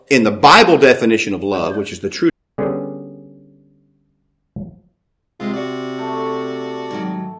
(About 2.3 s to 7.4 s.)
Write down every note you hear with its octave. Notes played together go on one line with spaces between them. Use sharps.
D3 G3 B3 C#4 G#4
C3 G#3 F4
F#4 D5
A3
G#2 D#3 F#3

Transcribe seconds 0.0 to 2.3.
in the Bible definition of love, which is the true